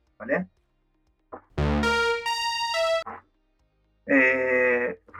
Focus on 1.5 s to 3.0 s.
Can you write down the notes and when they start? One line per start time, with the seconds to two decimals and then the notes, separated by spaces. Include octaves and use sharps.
1.58 D2
1.83 A#4
2.26 A#5
2.74 E5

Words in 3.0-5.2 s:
Eh,